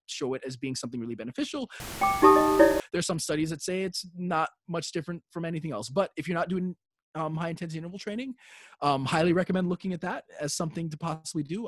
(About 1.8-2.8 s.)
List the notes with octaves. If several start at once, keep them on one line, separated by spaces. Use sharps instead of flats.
G5 D6
D#4 G4 E5 A5 D#6
D#5
E4 C#5 D5 E5